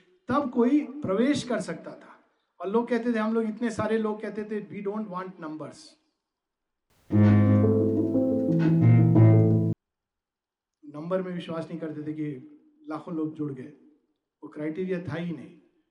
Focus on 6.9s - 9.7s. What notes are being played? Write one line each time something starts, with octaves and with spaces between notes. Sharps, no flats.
G#2 E4
C4
C4
A3
E4
E4
C4
A3
E3
E3
A#2 E3
E3
A2 E4
A3
A3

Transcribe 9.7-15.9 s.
number में विश्वास नहीं करते थे कि लाखों लोग जुड़ गए। वो क्राइटेरिया था ही नहीं।